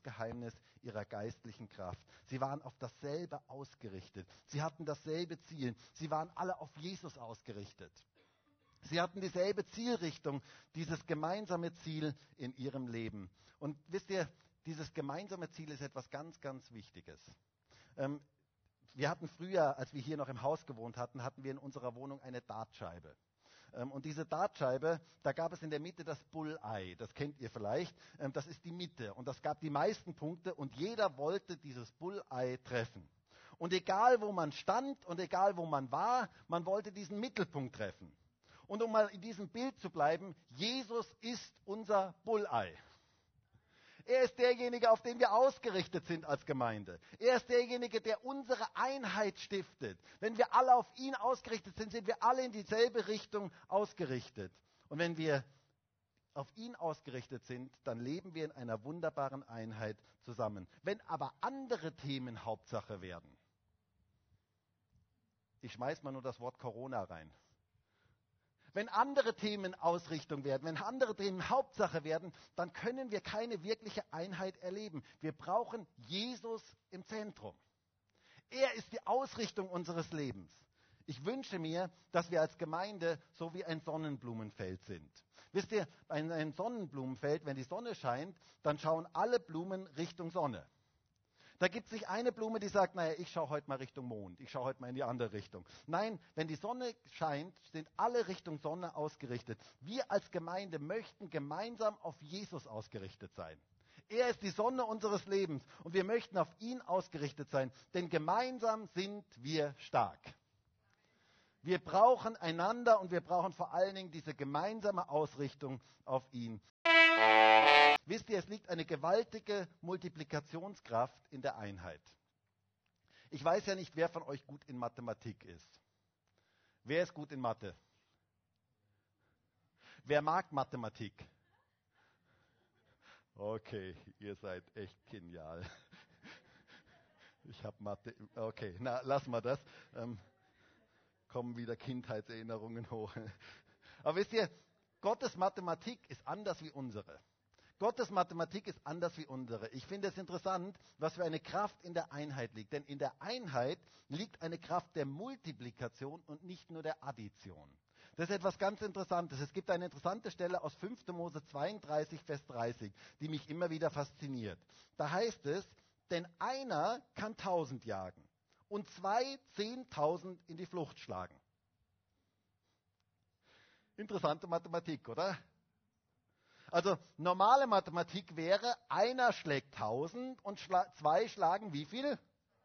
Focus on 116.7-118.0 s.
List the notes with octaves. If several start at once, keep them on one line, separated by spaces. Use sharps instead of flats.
E4
A2
D3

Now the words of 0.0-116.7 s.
Geheimnis ihrer geistlichen Kraft. Sie waren auf dasselbe ausgerichtet. Sie hatten dasselbe Ziel. Sie waren alle auf Jesus ausgerichtet. Sie hatten dieselbe Zielrichtung, dieses gemeinsame Ziel in ihrem Leben. Und wisst ihr, dieses gemeinsame Ziel ist etwas ganz, ganz Wichtiges. Ähm, wir hatten früher, als wir hier noch im Haus gewohnt hatten, hatten wir in unserer Wohnung eine Dartscheibe. Ähm, und diese Dartscheibe, da gab es in der Mitte das Bulleye. Das kennt ihr vielleicht. Ähm, das ist die Mitte. Und das gab die meisten Punkte. Und jeder wollte dieses Bulleye treffen. Und egal wo man stand und egal wo man war, man wollte diesen Mittelpunkt treffen. Und um mal in diesem Bild zu bleiben, Jesus ist unser Bulleye. Er ist derjenige, auf den wir ausgerichtet sind als Gemeinde. Er ist derjenige, der unsere Einheit stiftet. Wenn wir alle auf ihn ausgerichtet sind, sind wir alle in dieselbe Richtung ausgerichtet. Und wenn wir auf ihn ausgerichtet sind, dann leben wir in einer wunderbaren Einheit zusammen. Wenn aber andere Themen Hauptsache werden, ich schmeiß mal nur das Wort Corona rein. Wenn andere Themen Ausrichtung werden, wenn andere Themen Hauptsache werden, dann können wir keine wirkliche Einheit erleben. Wir brauchen Jesus im Zentrum. Er ist die Ausrichtung unseres Lebens. Ich wünsche mir, dass wir als Gemeinde so wie ein Sonnenblumenfeld sind. Wisst ihr, ein Sonnenblumenfeld, wenn die Sonne scheint, dann schauen alle Blumen Richtung Sonne. Da gibt es nicht eine Blume, die sagt, naja, ich schaue heute mal Richtung Mond, ich schaue heute mal in die andere Richtung. Nein, wenn die Sonne scheint, sind alle Richtung Sonne ausgerichtet. Wir als Gemeinde möchten gemeinsam auf Jesus ausgerichtet sein. Er ist die Sonne unseres Lebens und wir möchten auf ihn ausgerichtet sein, denn gemeinsam sind wir stark. Wir brauchen einander und wir brauchen vor allen Dingen diese gemeinsame Ausrichtung auf ihn.